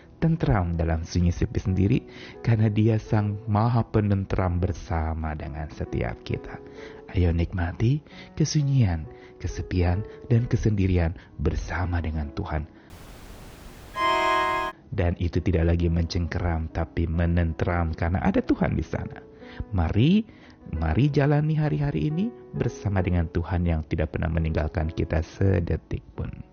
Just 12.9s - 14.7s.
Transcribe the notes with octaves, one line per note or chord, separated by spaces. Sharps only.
E4 F#4 D#5 G#5 A#5 C6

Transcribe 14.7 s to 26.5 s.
Dan itu tidak lagi mencengkeram tapi menentram karena ada Tuhan di sana. Mari, mari jalani hari-hari ini bersama dengan Tuhan yang tidak pernah meninggalkan kita sedetik pun.